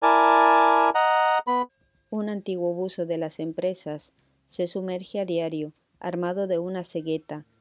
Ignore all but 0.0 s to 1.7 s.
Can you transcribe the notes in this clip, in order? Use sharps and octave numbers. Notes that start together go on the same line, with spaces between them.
E4 A#4 D5 G#5 A5
D#5 F#5 A#5
B3 B5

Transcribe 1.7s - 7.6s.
Un antiguo buzo de las empresas se sumerge a diario, armado de una cegueta,